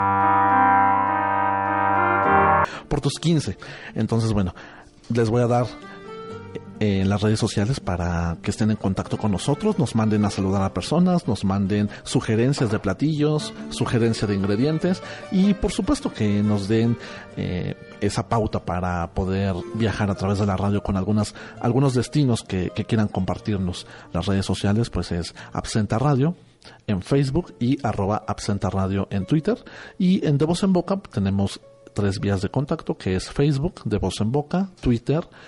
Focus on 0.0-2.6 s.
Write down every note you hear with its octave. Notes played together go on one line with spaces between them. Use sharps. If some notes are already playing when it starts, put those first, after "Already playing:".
Already playing: G2 G3
D#4
C4
D#4
D#4
F4
F2 D#3 G3 G4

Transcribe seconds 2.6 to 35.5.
por tus 15. Entonces, bueno, les voy a dar eh, en las redes sociales para que estén en contacto con nosotros, nos manden a saludar a personas, nos manden sugerencias de platillos, sugerencia de ingredientes y por supuesto que nos den eh, esa pauta para poder viajar a través de la radio con algunas algunos destinos que, quieran compartirnos. Las redes sociales pues es Absenta Radio en Facebook y arroba Absenta en Twitter y en De Voz en Boca tenemos tres vías de contacto, que es Facebook, de voz en boca, Twitter,